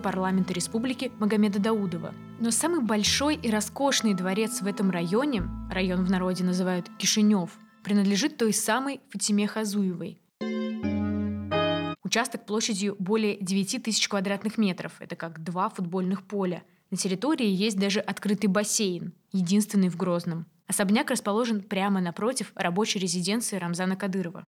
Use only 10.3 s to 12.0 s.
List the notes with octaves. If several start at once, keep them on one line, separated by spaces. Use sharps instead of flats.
A3 F#4 C5
F#2 G#3 D4
E3 G#4 D#5 D#6